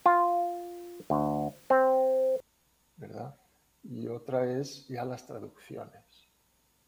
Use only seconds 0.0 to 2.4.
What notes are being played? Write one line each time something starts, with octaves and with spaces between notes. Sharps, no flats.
F4
D2
C4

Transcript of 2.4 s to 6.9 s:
¿verdad? Y otra es ya las traducciones